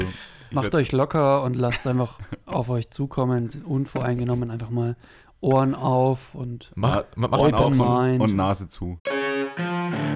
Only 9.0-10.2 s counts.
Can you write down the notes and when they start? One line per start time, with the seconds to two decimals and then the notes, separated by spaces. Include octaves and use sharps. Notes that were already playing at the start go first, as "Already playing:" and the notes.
9.07 G#4 C#5
9.59 F3
9.93 A2 D3